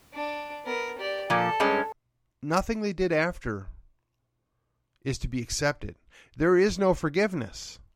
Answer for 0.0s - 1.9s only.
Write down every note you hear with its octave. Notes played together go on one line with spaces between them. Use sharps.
D4 D6
B3 A#4
G4 D5
A#2 F3 A4
G2 G#3 C#4